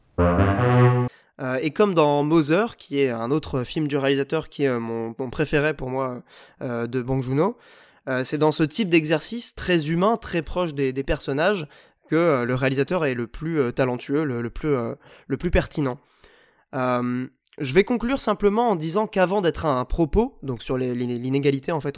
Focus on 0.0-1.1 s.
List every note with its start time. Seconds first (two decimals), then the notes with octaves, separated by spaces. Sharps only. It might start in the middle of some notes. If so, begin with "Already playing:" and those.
0.18 F2
0.37 G2
0.58 B2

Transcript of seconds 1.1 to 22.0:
et comme dans Mother qui est un autre film du réalisateur qui est mon, mon préféré pour moi de Bong Joon-ho c'est dans ce type d'exercice très humain, très proche des, personnages, que euh, le réalisateur est le plus euh, talentueux, le, plus, euh, le plus pertinent. je vais conclure simplement en disant qu'avant d'être un propos, donc sur l'inégalité en fait